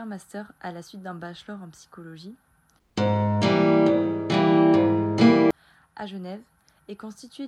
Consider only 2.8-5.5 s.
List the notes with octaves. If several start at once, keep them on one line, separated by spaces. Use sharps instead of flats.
G#2
E3 G3 A#3
G#2
E3 G3 A#3
G#2
E3 G3 A#3